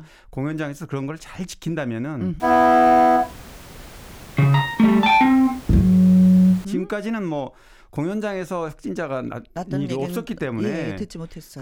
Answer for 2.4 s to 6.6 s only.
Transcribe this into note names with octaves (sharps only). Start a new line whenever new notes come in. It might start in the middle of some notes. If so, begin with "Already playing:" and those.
B3 E4
C#3
A#5
G3 A3
G5 A5
C4
G#2 F#3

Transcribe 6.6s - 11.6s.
지금까지는 뭐 공연장에서 확진자가 나, 났다는 일이 없었기 때문에 예, 듣지 못했어요.